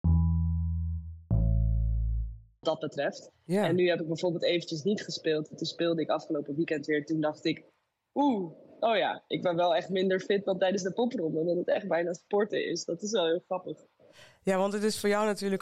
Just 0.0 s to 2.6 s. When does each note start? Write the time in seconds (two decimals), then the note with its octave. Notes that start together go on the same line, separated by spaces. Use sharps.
0.04 E2
1.31 A1